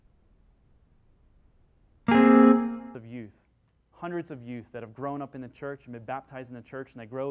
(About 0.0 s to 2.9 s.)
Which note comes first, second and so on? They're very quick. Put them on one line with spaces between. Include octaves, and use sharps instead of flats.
A#3 G#4 C4